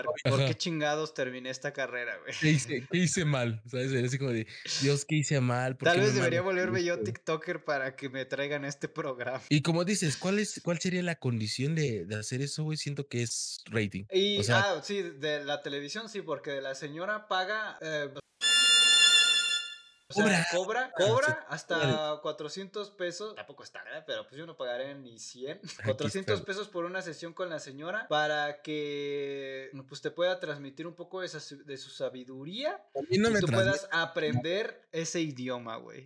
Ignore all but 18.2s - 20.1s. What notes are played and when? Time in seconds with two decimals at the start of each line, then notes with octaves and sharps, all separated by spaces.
18.43 F6 A6